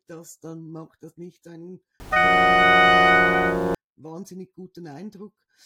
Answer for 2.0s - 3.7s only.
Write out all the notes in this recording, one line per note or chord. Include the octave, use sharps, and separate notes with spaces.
F#2 F3 D#5 F#5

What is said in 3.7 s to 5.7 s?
wahnsinnig guten Eindruck.